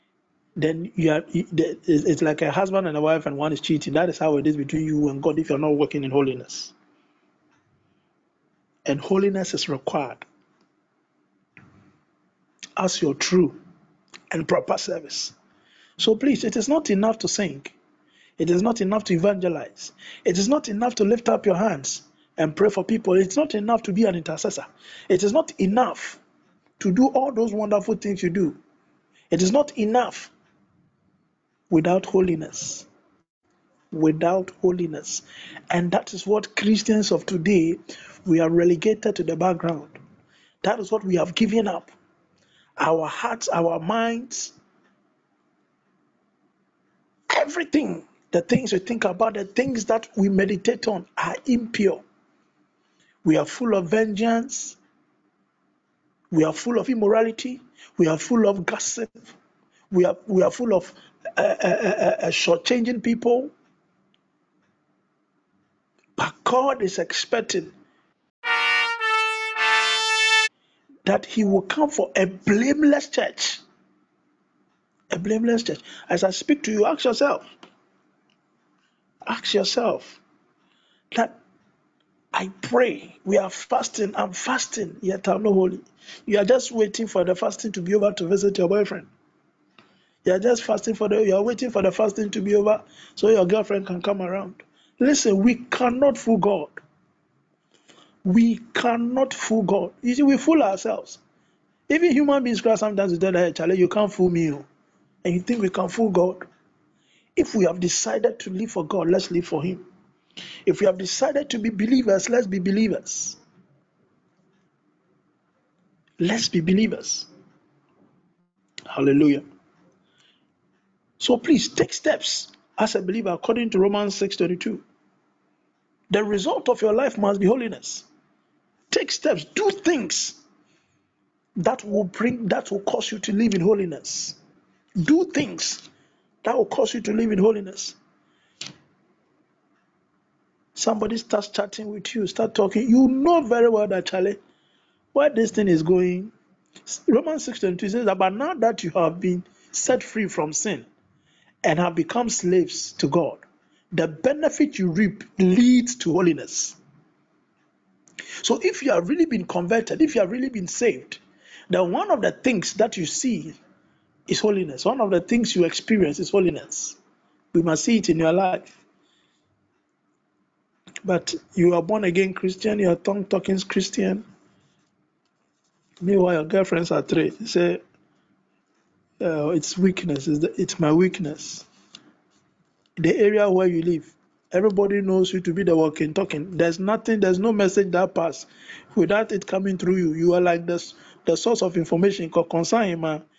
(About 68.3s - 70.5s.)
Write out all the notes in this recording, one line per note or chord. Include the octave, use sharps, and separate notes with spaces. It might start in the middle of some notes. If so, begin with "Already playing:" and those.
B3 D4 F#4 A#4
A4
A3 D4 F4 A4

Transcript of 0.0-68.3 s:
then you are it's like a husband and a wife and one is cheating. That is how it is between you and God if you're not working in holiness. And holiness is required as your true and proper service. So please, it is not enough to sing. It is not enough to evangelize. It is not enough to lift up your hands and pray for people. It's not enough to be an intercessor. It is not enough to do all those wonderful things you do. It is not enough without holiness. Without holiness. And that is what Christians of today, we are relegated to the background. That is what we have given up. Our hearts, our minds, everything, the things we think about, the things that we meditate on are impure. We are full of vengeance. We are full of immorality. We are full of gossip. We are, we are full of uh, uh, uh, uh, shortchanging people. But God is expecting